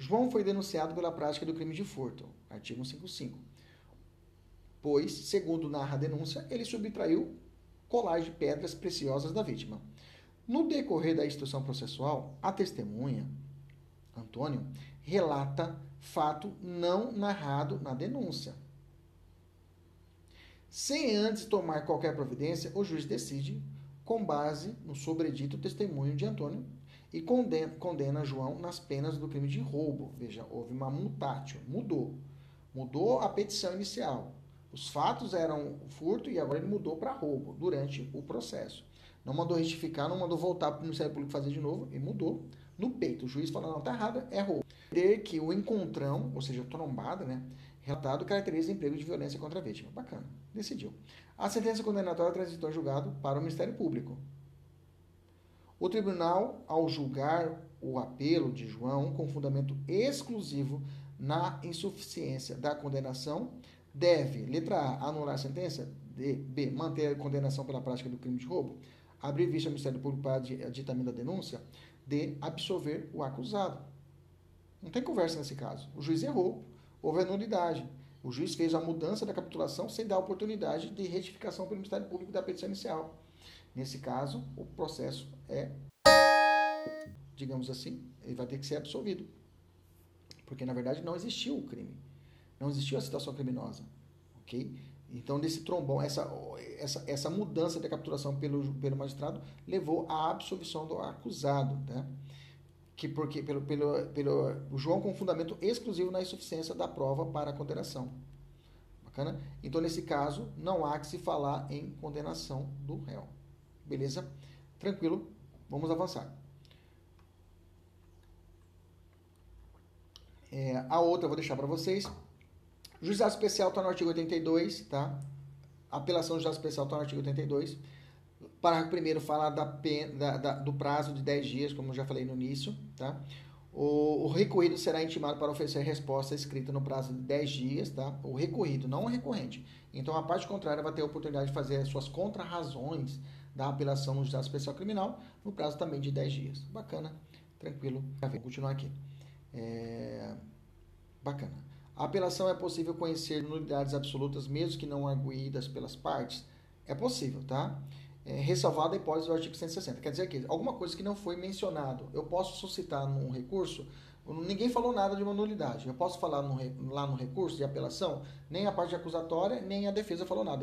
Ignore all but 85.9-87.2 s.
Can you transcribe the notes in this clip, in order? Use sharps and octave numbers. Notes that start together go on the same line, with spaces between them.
D#4 C#5 G#5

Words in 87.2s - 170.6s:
digamos assim, ele vai ter que ser absolvido. Porque, na verdade, não existiu o crime. Não existiu a situação criminosa. Ok? Então, nesse trombão, essa, essa, essa mudança da capturação pelo, pelo magistrado levou à absolvição do acusado. Né? Que porque, pelo, pelo, pelo João com fundamento exclusivo na insuficiência da prova para a condenação. Bacana? Então, nesse caso, não há que se falar em condenação do réu. Beleza? Tranquilo? Vamos avançar. É, a outra eu vou deixar para vocês. Juizado especial está no artigo 82, tá? apelação do juizado especial está no artigo 82. Parágrafo primeiro fala da, da, da, do prazo de 10 dias, como já falei no início, tá? O, o, recorrido será intimado para oferecer resposta escrita no prazo de 10 dias, tá? O recorrido, não o recorrente. Então, a parte contrária vai ter a oportunidade de fazer as suas contrarrazões da apelação no juizado especial criminal no prazo também de 10 dias. Bacana, tranquilo. Vou continuar aqui. É... Bacana. A apelação é possível conhecer nulidades absolutas, mesmo que não arguídas pelas partes? É possível, tá? É, ressalvada a hipótese do artigo 160. Quer dizer que alguma coisa que não foi mencionado, eu posso suscitar num recurso, ninguém falou nada de uma nulidade. Eu posso falar no, lá no recurso de apelação, nem a parte acusatória, nem a defesa falou nada.